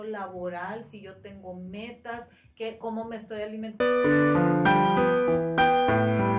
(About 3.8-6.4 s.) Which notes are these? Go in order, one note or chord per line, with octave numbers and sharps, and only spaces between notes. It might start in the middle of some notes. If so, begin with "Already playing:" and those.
Already playing: B3 D5
D3
F3
G3 G5 G6
B3
E3
B3 G5 G6
A2
G3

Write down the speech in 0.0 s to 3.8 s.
laboral, si yo tengo metas, que, cómo me estoy alimentando,